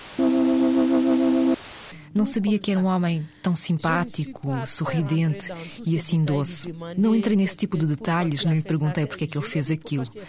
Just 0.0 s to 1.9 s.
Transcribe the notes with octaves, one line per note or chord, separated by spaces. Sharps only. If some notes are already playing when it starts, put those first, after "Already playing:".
C4 E4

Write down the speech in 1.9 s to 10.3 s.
Não sabia que era um homem tão simpático, sorridente e assim doce. Não entrei nesse tipo de detalhes, nem lhe perguntei porque é que ele fez aquilo.